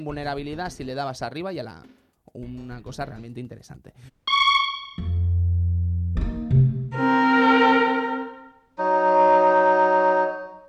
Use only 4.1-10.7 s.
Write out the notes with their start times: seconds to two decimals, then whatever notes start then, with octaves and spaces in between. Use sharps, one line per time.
4.27 C#6
4.98 F2
6.17 A#3 D#4
6.51 C3 A3
6.96 C4 A#4
8.78 F#3 D#4